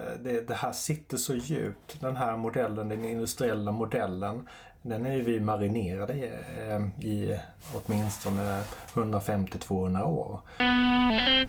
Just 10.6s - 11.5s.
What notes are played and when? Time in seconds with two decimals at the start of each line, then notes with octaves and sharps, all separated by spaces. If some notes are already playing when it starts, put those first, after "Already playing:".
Already playing: B3
11.10 A3
11.18 B3
11.27 C4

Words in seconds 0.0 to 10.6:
det, det, här sitter så djupt. Den här modellen, den industriella modellen, den är ju vi marinerade i, eh, i åtminstone 150-200 år.